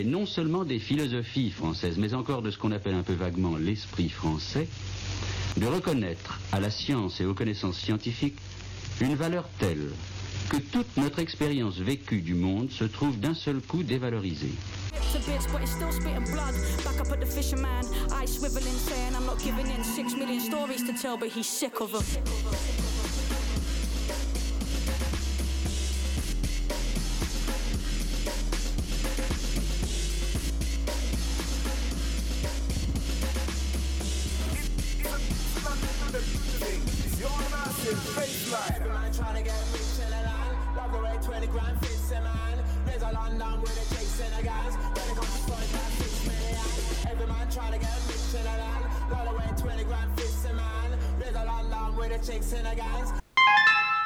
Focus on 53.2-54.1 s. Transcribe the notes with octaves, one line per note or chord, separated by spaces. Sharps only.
C6
G#5
A6
E6